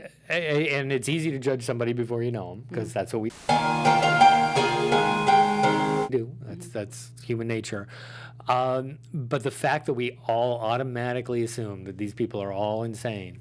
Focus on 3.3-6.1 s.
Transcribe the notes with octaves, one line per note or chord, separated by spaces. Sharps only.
D#3 A#3 F4 G#5
D#3 A#3 F4 G5
F4 F5
D#3 A#3 F4 G5
D#3 A#3 F4 G#4 G#5
D#3 G#3 G#5
D#3 G#3 G5
D#3 G#3 C4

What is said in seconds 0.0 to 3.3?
I- and it's easy to judge somebody before you know them because that's what we